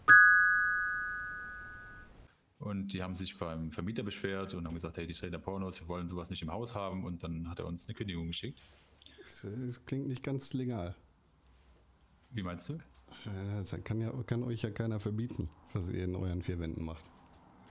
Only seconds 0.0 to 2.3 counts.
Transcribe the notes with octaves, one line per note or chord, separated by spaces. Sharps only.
D#6 F#6 G#6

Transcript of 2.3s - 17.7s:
Und die haben sich beim Vermieter beschwert und haben gesagt, hey, die da Pornos, wir wollen sowas nicht im Haus haben und dann hat er uns eine Kündigung geschickt. Das, das klingt nicht ganz legal. Wie meinst du? Das kann, ja, kann euch ja keiner verbieten, was ihr in euren vier Wänden macht.